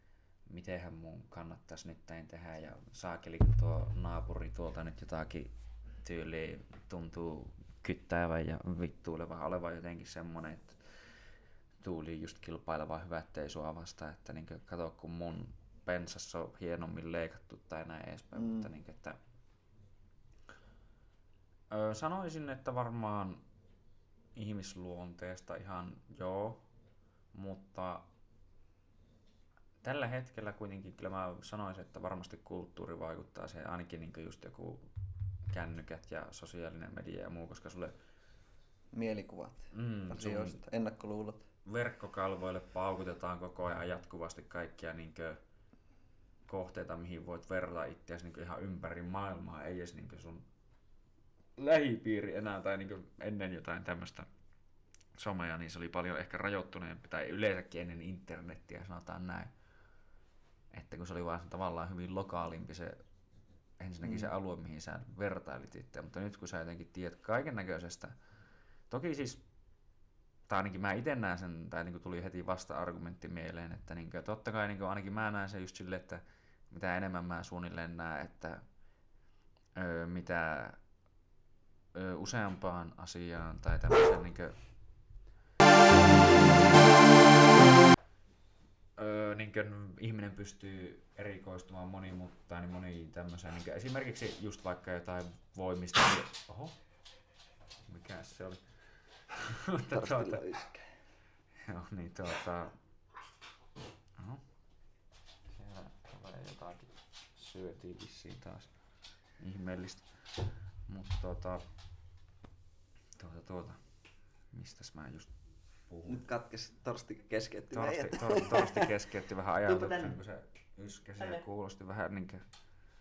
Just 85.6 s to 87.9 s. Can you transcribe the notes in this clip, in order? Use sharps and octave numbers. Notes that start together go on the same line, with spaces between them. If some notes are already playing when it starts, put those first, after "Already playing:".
Already playing: D3 G3 F4 D5 F5 G5 A5
F2 D3 G3 D4 F4 F5 A5
D3 A3 D4 F4 G5 C6
G5 C6
C3 F3 C4 F4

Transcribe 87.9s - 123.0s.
öö, niin kuin ihminen pystyy erikoistumaan moniin, mutta niin moniin tämmöiseen. Niin esimerkiksi just vaikka jotain voimista. Oho, mikä se oli? mutta tuota, joo, niin tuota, oho. Siellä tulee jotakin syötiin vissiin taas ihmeellistä. Mutta tuota, tuota, tuota, mistäs mä just puhun? Nyt katkes Torsti keskeytti Torsti, meidät. tor, torsti keskeytti vähän ajatuksen, tänne. kun se yskäsi ja kuulosti vähän niin kuin